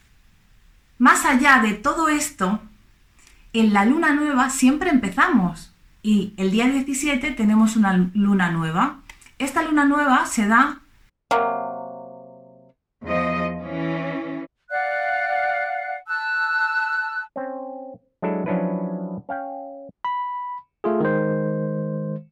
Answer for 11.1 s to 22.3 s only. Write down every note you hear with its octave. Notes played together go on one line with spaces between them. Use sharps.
C3 F#3 A#3
E2 F3 D#5
E3 C#4
D5 F5 F#5 F#6
A5 E6 F#6
C4 C#4
F#3 G#3 D4 E4 A4
F3 F#3 C#4 D4 E4 B4
C#4 F5 G5
B5
A3 F4 G#4
D#3 G#3 C5